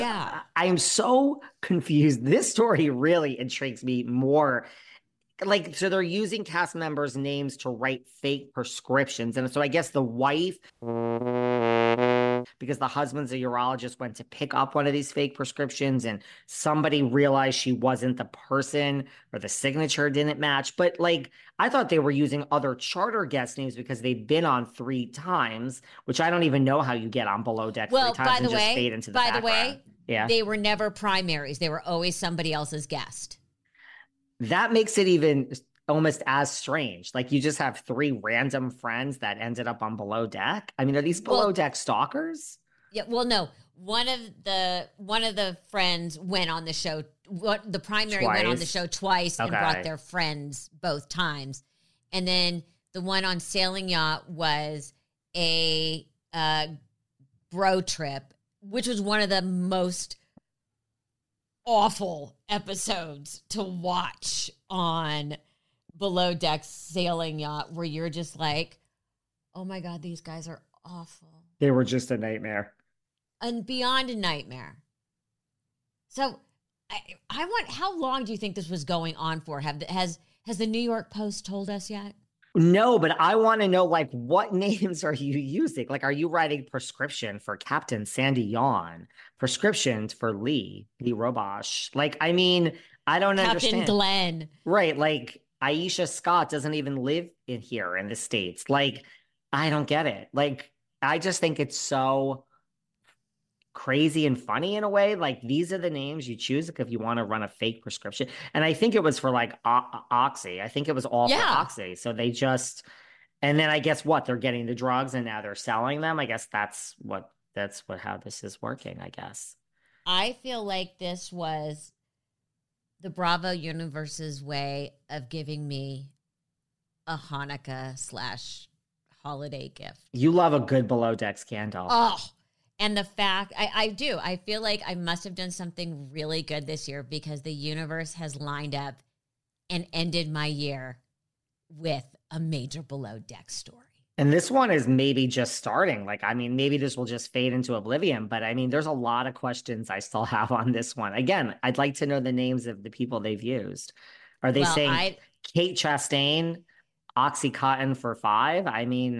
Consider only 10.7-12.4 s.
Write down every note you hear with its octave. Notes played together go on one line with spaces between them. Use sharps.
A#2
B2
A#2
B2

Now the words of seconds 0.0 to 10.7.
yeah. I, I am so confused. This story really intrigues me more like so they're using cast members names to write fake prescriptions. And so i guess the wife